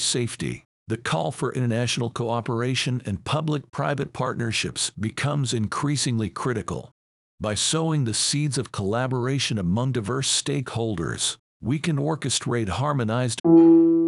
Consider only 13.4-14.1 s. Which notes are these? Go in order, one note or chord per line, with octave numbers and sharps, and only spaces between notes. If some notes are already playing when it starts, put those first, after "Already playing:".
E3